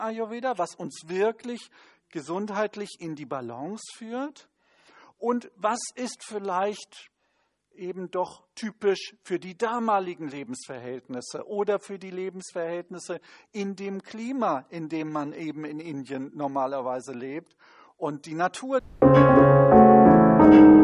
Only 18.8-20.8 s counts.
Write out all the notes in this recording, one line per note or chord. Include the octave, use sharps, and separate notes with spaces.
C#3 C4
C#4
C4
C#3
A3 F#4
E3 E4
E1 D#4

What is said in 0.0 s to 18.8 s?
Ayurveda, was uns wirklich gesundheitlich in die Balance führt? Und was ist vielleicht eben doch typisch für die damaligen Lebensverhältnisse oder für die Lebensverhältnisse in dem Klima, in dem man eben in Indien normalerweise lebt und die Natur,